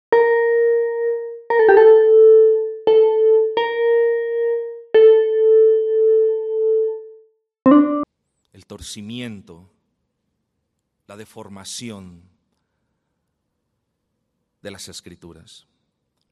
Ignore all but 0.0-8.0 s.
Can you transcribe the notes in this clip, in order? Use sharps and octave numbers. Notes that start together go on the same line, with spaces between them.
A#4
A#4
A4
G4
A4
A4
A#4
A4
C4
D4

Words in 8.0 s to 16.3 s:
El torcimiento, la deformación de las escrituras